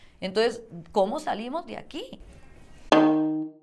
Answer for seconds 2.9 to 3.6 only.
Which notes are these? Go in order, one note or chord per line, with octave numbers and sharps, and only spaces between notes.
D#3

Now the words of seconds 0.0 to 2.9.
Entonces, ¿cómo salimos de aquí?